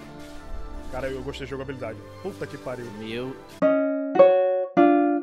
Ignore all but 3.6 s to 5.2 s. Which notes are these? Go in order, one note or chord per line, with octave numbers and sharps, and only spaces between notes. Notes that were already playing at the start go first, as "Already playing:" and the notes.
C#4 D#5
F#4 C#5
D4 F4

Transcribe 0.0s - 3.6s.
Cara, eu gostei de jogabilidade. Puta que pariu. Meu